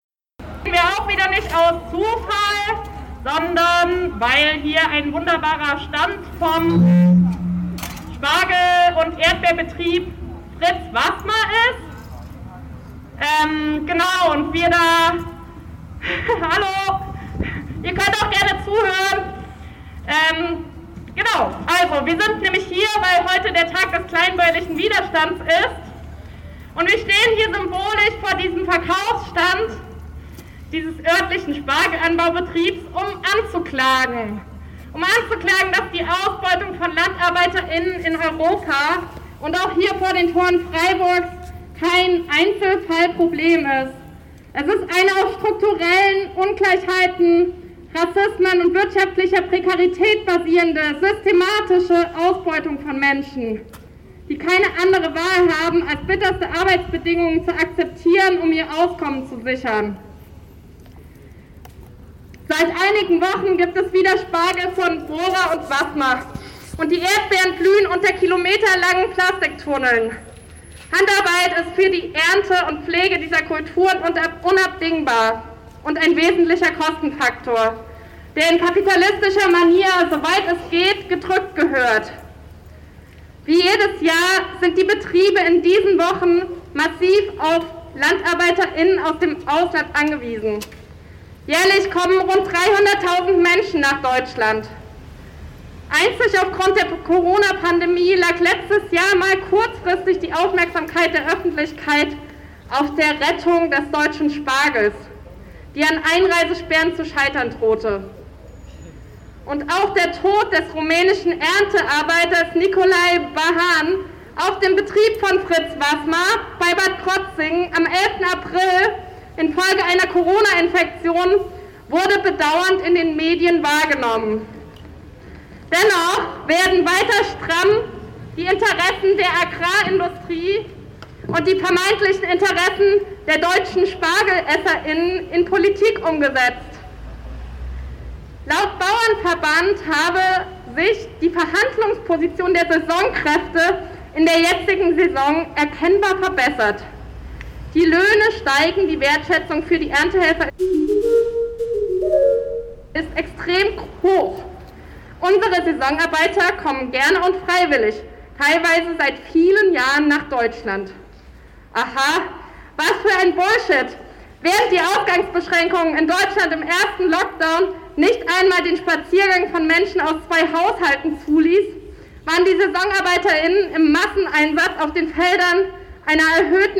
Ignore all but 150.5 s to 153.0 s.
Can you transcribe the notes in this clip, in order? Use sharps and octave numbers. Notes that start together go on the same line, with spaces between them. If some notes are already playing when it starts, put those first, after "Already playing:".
F#4
D#4
G#4
A#4
A#4
G#4
F#4
D#5
C#5
A#4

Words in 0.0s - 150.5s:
Wir auch wieder nicht aus Zufall, sondern weil hier ein wunderbarer Stand vom Spargel- und Erdbeerbetrieb Fritz Wassmer ist. Ähm, genau, und wir da. Hallo! Ihr könnt auch gerne zuhören. Ähm, genau, also wir sind nämlich hier, weil heute der Tag des kleinbäuerlichen Widerstands ist. Und wir stehen hier symbolisch vor diesem Verkaufsstand dieses örtlichen Spargelanbaubetriebs, um anzuklagen. Um anzuklagen, dass die Ausbeutung von LandarbeiterInnen in Europa und auch hier vor den Toren Freiburgs kein Einzelfallproblem ist. Es ist eine auf strukturellen Ungleichheiten, Rassismen und wirtschaftlicher Prekarität basierende systematische Ausbeutung von Menschen, die keine andere Wahl haben, als bitterste Arbeitsbedingungen zu akzeptieren, um ihr Auskommen zu sichern. Seit einigen Wochen gibt es wieder Spargel von Bohrer und Wassmer. Und die Erdbeeren blühen unter kilometerlangen Plastiktunneln. Handarbeit ist für die Ernte und Pflege dieser Kulturen unabdingbar und ein wesentlicher Kostenfaktor, der in kapitalistischer Manier, soweit es geht, gedrückt gehört. Wie jedes Jahr sind die Betriebe in diesen Wochen massiv auf LandarbeiterInnen aus dem Ausland angewiesen. Jährlich kommen rund 300.000 Menschen nach Deutschland. Einzig aufgrund der Corona-Pandemie lag letztes Jahr mal kurzfristig die Aufmerksamkeit der Öffentlichkeit auf der Rettung des deutschen Spargels, die an Einreisesperren zu scheitern drohte. Und auch der Tod des rumänischen Erntearbeiters Nikolai Bahan auf dem Betrieb von Fritz Wassmer bei Bad Krotzingen am 11. April infolge einer Corona-Infektion wurde bedauernd in den Medien wahrgenommen. Dennoch werden weiter stramm die Interessen der Agrarindustrie und die vermeintlichen Interessen der deutschen SpargelesserInnen in Politik umgesetzt. Laut Bauernverband habe sich die Verhandlungsposition der Saisonkräfte in der jetzigen Saison erkennbar verbessert. Die Löhne steigen, die Wertschätzung für die Erntehelfer